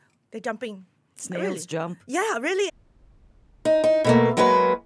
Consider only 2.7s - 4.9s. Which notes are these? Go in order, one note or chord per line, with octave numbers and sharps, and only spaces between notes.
D#4
D#4
B2 A3 A#3
F#3 G#3 A#3 F#4 B4